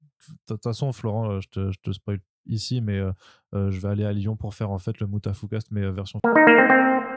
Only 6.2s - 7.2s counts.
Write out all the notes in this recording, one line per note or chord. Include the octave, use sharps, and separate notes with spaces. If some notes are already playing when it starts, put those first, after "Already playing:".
A#3
D#4
A#3
C4
C4